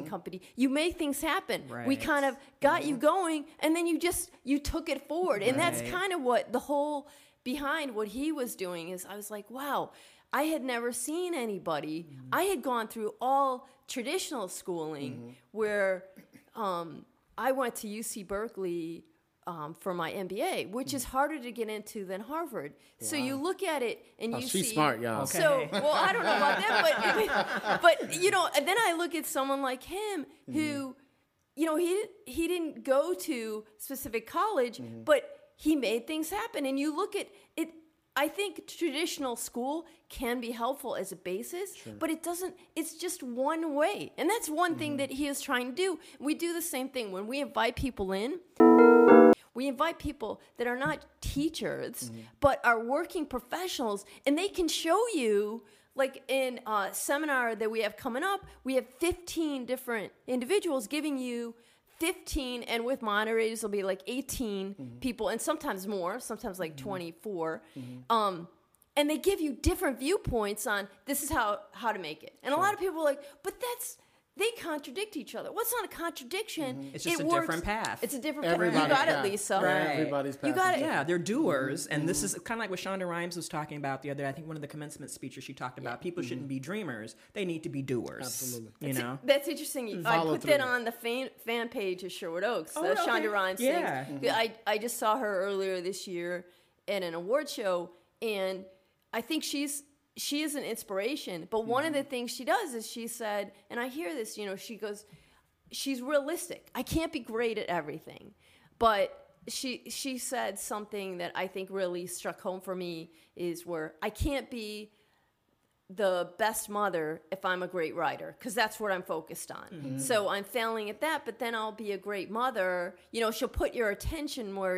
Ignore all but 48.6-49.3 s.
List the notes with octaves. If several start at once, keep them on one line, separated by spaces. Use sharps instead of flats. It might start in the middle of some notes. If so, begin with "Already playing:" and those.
Already playing: B3 E4 A4
A#4
A#3 D#4 G4 B4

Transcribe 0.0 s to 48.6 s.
mm-hmm. company. You make things happen. We kind of got you mm-hmm. going, and then you just you took it forward, and that's kind of what the whole behind what he was doing is. I was like, wow, I had never seen anybody. Mm-hmm. I had gone through all traditional schooling where um, I went to UC Berkeley um, for my MBA, which is mm. harder to get into than Harvard. So you look at it and Oh, you she's see. smart, y'all. Okay. So, well, I don't know about that, but but you know, and then I look at someone like him mm-hmm. who, you know, he he didn't go to specific college, mm-hmm. but he made things happen. And you look at it. I think traditional school can be helpful as a basis, but it doesn't. It's just one way, and that's one thing mm-hmm. that he is trying to do. We do the same thing when we invite people in.